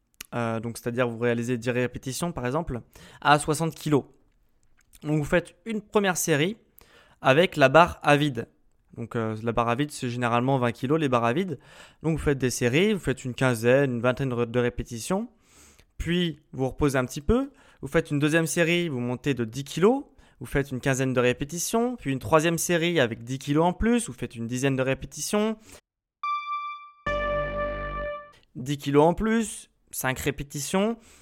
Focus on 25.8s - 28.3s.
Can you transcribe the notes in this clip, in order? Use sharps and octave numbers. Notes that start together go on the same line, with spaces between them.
D6
G1 D5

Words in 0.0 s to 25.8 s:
euh, donc c'est-à-dire vous réalisez 10 répétitions par exemple, à 60 kg. Donc vous faites une première série avec la barre à vide. Donc euh, la barre à vide c'est généralement 20 kg les barres à vide. Donc vous faites des séries, vous faites une quinzaine, une vingtaine de répétitions. puis vous reposez un petit peu, vous faites une deuxième série, vous montez de 10 kg, vous faites une quinzaine de répétitions, puis une troisième série avec 10 kg en plus, vous faites une dizaine de répétitions,